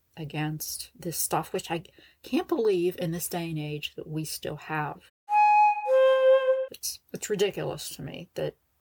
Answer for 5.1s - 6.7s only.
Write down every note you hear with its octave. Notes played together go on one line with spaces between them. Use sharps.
G#5
C5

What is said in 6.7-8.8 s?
It's, it's ridiculous to me that